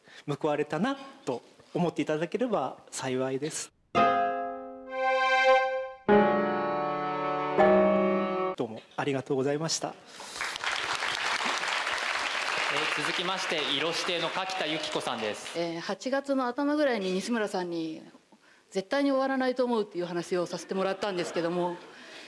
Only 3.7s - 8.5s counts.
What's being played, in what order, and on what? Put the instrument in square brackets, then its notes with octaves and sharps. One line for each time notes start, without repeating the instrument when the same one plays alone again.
[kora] C4 G#4 F5
[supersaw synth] C5 G5
[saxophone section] D3 F#3 [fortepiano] G#3 [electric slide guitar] F4 D5
[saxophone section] E3 F#3 [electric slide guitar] G3 D#4 [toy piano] F#4 D#5 G5